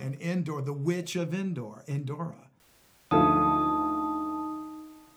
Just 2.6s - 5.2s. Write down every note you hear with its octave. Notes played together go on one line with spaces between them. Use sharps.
D2 F3 A3 D#4 A5 D#6